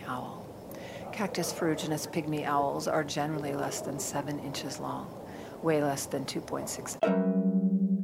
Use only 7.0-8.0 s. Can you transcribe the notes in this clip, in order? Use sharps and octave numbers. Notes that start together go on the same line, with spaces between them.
F#3 G3 C#4 A#4 B4 E5